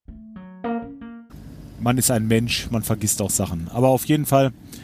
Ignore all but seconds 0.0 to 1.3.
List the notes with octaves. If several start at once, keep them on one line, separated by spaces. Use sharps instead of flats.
A3
F#3
A#3
C#4
A#3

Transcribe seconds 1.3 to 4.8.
man ist ein Mensch, man vergisst auch Sachen. Aber auf jeden Fall